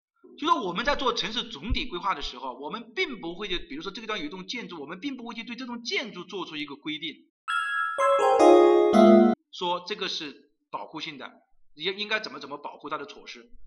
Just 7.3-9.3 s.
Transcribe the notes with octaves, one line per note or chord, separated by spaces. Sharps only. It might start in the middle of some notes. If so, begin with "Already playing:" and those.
E6 F6 G#6
C#5 C6 E6 G#6
G#4 A#4 C5 G5
D#4 F4 G#4 C#5 D#5
G#3 A#3 F4 D#5 E5 F#5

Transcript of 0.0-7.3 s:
就说我们在做城市总体规划的时候，我们并不会就比如说这个地方有一栋建筑，我们并不会去对这栋建筑做出一个规定，